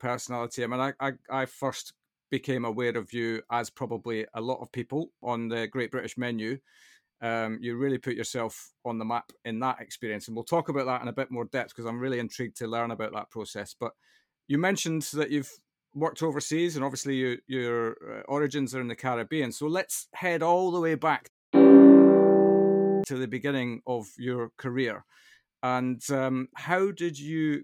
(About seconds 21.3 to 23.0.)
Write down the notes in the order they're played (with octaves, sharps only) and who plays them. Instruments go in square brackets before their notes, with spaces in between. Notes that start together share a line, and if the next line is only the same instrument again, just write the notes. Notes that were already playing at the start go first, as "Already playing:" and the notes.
[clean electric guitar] E3 G3 [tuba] C#4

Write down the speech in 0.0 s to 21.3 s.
personality. I mean, I I, I first became aware of you as probably a lot of people on the Great British Menu um, you really put yourself on the map in that experience. And we'll talk about that in a bit more depth because I'm really intrigued to learn about that process. But you mentioned that you've worked overseas and obviously you, your uh, origins are in the Caribbean. So let's head all the way back